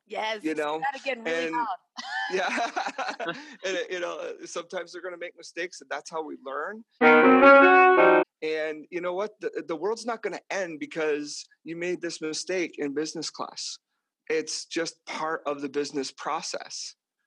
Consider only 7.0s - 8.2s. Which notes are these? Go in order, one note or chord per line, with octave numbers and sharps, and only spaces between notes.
D#3 B3
F#3 C4
C#4
F#4
F3 G3 D#4 F#4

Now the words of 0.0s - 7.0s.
Yes, you know, again really and, yeah, and you know uh, sometimes they're gonna make mistakes, and that's how we learn.